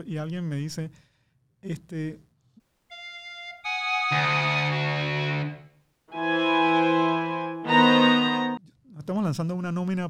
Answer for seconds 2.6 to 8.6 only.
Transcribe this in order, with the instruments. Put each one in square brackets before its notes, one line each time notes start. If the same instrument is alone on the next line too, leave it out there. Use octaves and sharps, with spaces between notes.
[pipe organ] F5
F#5 G#5 D#6
[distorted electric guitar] D2
[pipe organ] F#4
[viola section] E3 E4 C5 G#5
D#3 B3 C5 A#5